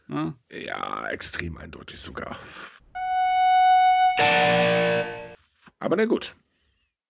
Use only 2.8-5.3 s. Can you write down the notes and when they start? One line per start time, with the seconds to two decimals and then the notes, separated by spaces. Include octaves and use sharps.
2.96 F#5
4.19 A#4 D5 A5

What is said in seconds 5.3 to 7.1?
Aber na gut.